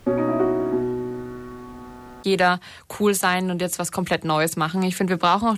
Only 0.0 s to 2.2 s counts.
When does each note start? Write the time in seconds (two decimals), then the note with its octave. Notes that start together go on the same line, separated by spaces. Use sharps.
0.06 B2 C#4
0.18 D#4
0.28 E4
0.39 F#4
0.72 B2